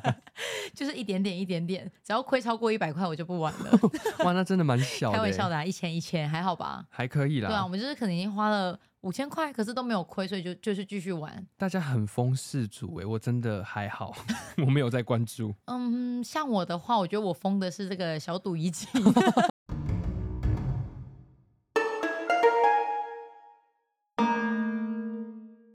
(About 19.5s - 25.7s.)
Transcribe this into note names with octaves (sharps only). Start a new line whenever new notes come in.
D#2 D3
G#1 F2
B1
B1 G#2
F1
A4
E4
F5
A#4
G#5
A3 A#3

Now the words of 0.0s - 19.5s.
就是一点点一点点，只要亏超过一百块，我就不玩了。哇，那真的蛮小的。开玩笑的啊，一千一千还好吧？还可以啦。对啊，我们就是可能已经花了。五千块，可是都没有亏，所以就就是继续玩。大家很疯世主哎，我真的还好，我没有在关注。嗯，像我的话，我觉得我疯的是这个小赌怡情。